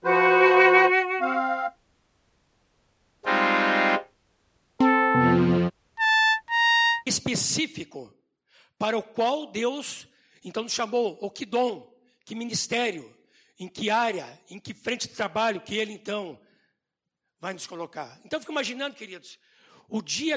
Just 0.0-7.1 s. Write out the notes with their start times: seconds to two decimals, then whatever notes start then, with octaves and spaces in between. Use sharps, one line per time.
0.04 F3 F#4 B4 C5
1.21 C4 F5
3.26 G3 G#3 C4 D#4 F4
4.80 C4 A4
5.15 F2 C3 F3 B3
6.00 A5
6.50 A#5